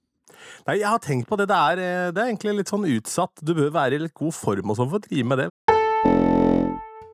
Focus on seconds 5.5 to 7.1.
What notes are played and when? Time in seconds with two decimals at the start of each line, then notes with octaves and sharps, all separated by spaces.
5.68 A4
6.04 F1